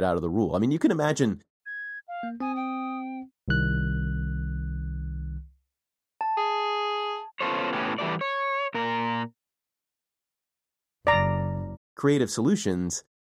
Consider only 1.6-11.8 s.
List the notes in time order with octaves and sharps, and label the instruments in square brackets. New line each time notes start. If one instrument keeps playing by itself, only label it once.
[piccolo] G#6
F5
[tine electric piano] A#3
[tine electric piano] C4 [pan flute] G#5 [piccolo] D#6
[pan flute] G5
[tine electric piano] C2 D#3 F#6
[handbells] A5
[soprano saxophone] G#4
[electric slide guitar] B3 C#4 F4 A4 C5 C#5
A2 B3 C#4 G4
E3 G3 A3 D5
C#5
A#2 A#4
[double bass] F#1 [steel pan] D5 A#5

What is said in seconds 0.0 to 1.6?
out of the rule. I mean, you can imagine